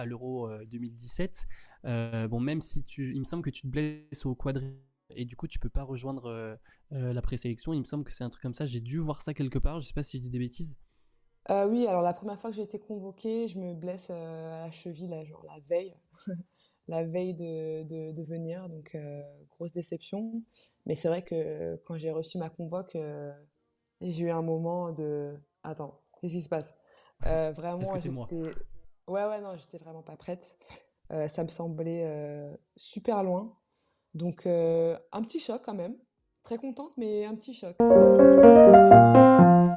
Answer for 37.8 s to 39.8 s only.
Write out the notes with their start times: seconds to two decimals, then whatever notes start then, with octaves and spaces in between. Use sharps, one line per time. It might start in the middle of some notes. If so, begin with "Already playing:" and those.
Already playing: A#3
37.90 C#5
37.95 G3
38.02 C5
38.19 C#4 C5
38.38 C#5
38.43 A#3
38.56 D#5
38.67 G3
38.73 F5
38.91 A#2 F5
39.15 C4
39.39 F3